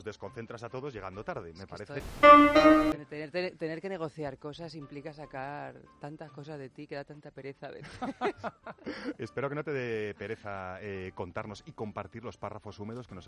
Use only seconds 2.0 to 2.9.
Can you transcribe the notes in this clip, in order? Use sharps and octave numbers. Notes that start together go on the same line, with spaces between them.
D4
D#4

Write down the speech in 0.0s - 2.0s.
desconcentras a todos llegando tarde, me Es que parece.